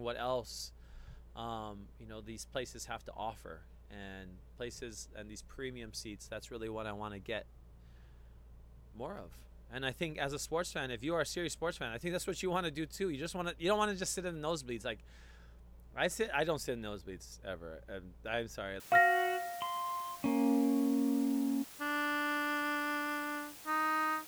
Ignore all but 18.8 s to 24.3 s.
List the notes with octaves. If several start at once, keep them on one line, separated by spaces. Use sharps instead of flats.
F#4 F5 F6 A#6
C6
A#3 C#4
D4
D#4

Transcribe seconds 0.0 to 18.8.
what else, um, you know, these places have to offer and places and these premium seats. That's really what I want to get more of. And I think as a sports fan, if you are a serious sports fan, I think that's what you want to do too. You just want to, you don't want to just sit in the nosebleeds. Like, I sit. I don't sit in nosebleeds ever. And I'm sorry.